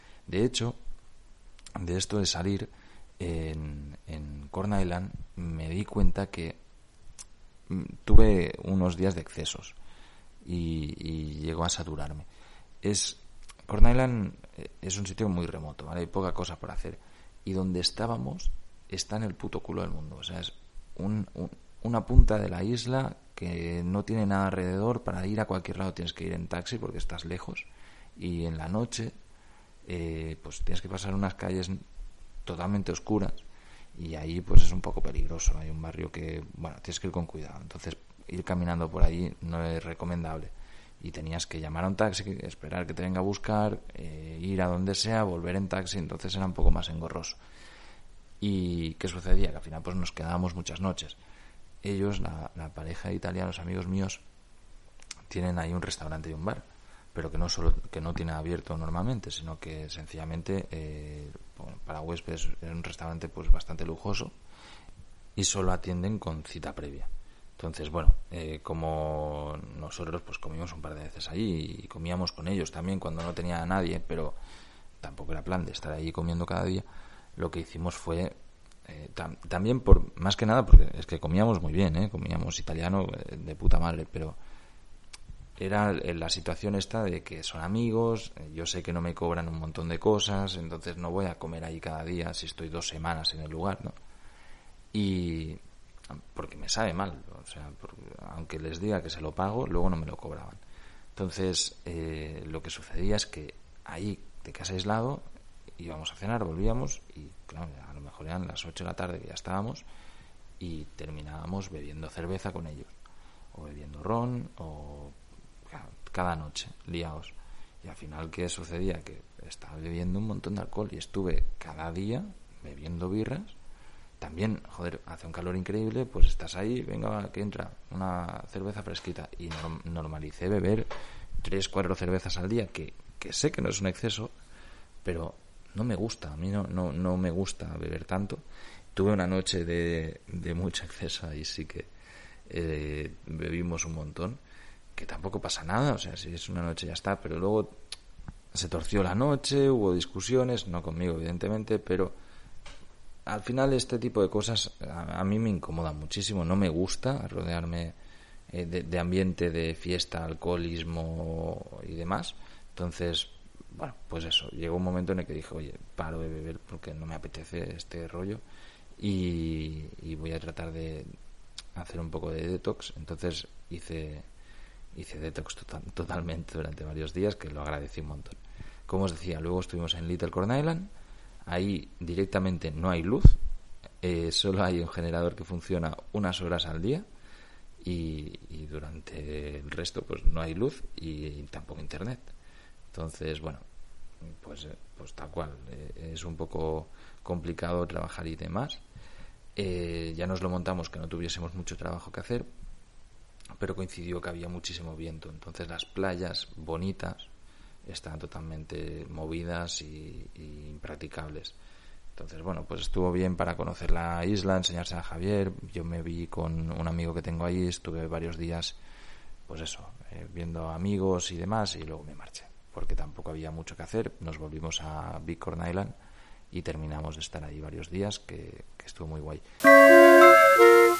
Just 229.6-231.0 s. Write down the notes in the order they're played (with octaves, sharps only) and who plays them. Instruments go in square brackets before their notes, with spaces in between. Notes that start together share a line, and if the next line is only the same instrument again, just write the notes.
[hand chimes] C#4 B6 [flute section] C#5 G6 [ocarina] E5 [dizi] C#6
[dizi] F4
[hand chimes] E6 C7
[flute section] F4 [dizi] A#4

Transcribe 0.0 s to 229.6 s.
De hecho, de esto de salir en, en Corn Island, me di cuenta que mm, tuve unos días de excesos y, y llegó a saturarme. Es Corn Island eh, es un sitio muy remoto, ¿vale? Hay poca cosa por hacer. Y donde estábamos está en el puto culo del mundo. O sea, es una punta de la isla que no tiene nada alrededor. Para ir a cualquier lado tienes que ir en taxi porque estás lejos. Y en la noche, eh, pues tienes que pasar unas calles totalmente oscuras. Y ahí, pues es un poco peligroso. Hay un barrio que, bueno, tienes que ir con cuidado. Entonces, ir caminando por ahí no es recomendable. Y tenías que llamar a un taxi, esperar que te venga a buscar, eh, ir a donde sea, volver en taxi. Entonces era un poco más engorroso. ¿Y qué sucedía? Que al final pues nos quedábamos muchas noches. Ellos, la, pareja de italianos, amigos míos, tienen ahí un restaurante y un bar, pero que no solo que no tiene abierto normalmente, sino que sencillamente eh, para huéspedes es un restaurante pues bastante lujoso y solo atienden con cita previa. Entonces, bueno, eh, como nosotros pues comimos un par de veces allí y comíamos con ellos también cuando no tenía a nadie, pero tampoco era plan de estar ahí comiendo cada día, lo que hicimos fue eh, también por más que nada porque es que comíamos muy bien ¿eh? comíamos italiano eh, de puta madre pero era la situación esta de que son amigos eh, yo sé que no me cobran un montón de cosas entonces no voy a comer ahí cada día si estoy dos semanas en el lugar no y porque me sabe mal o sea aunque les diga que se lo pago luego no me lo cobraban entonces lo que sucedía es que ahí de casa aislado íbamos a cenar, volvíamos y claro, a lo mejor eran las 8 de la tarde que ya estábamos y terminábamos bebiendo cerveza con ellos o bebiendo ron o cada noche liados y al final qué sucedía que estaba bebiendo un montón de alcohol y estuve cada día bebiendo birras. También, joder, hace un calor increíble, pues estás ahí, venga, que entra una cerveza fresquita. Y normalicé beber tres, cuatro cervezas al día, que, que sé que no es un exceso, pero no me gusta, a mí no, no, no me gusta beber tanto. Tuve una noche de, de mucho exceso y sí que eh, bebimos un montón, que tampoco pasa nada, o sea, si es una noche ya está, pero luego se torció la noche, hubo discusiones, no conmigo evidentemente, pero al final este tipo de cosas a, mí me incomoda muchísimo, no me gusta rodearme eh, de, de, ambiente de fiesta, alcoholismo y demás. Entonces, bueno, pues eso, llegó un momento en el que dije, oye, paro de beber porque no me apetece este rollo y, voy a tratar de hacer un poco de detox. Entonces hice, hice detox totalmente durante varios días, que lo agradecí un montón. Como os decía, luego estuvimos en Little Corn Island, ahí directamente no hay luz, eh, solo hay un generador que funciona unas horas al día y, y durante el resto pues no hay luz y tampoco internet. Entonces, bueno, pues, eh, pues tal cual. Eh, es un poco complicado trabajar y demás. Eh, ya nos lo montamos que no tuviésemos mucho trabajo que hacer, pero coincidió que había muchísimo viento. Entonces las playas bonitas estaban totalmente movidas y, y impracticables. Entonces, bueno, pues estuvo bien para conocer la isla, enseñarse a Javier. Yo me vi con un amigo que tengo ahí, estuve varios días, pues eso, viendo amigos y demás, y luego me marché porque tampoco había mucho que hacer. Nos volvimos a Big Corn Island y terminamos de estar ahí varios días, que, estuvo muy guay.